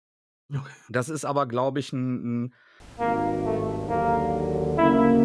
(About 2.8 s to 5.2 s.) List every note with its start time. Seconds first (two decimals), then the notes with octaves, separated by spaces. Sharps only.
3.00 G#1 G2 D#3 A#3
3.45 A3
3.89 D#2 D3 F#3 A#3
4.78 D2 C#3 F#3 A#3 E4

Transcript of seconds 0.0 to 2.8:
Okay. Das ist aber, glaube ich, ein, ein,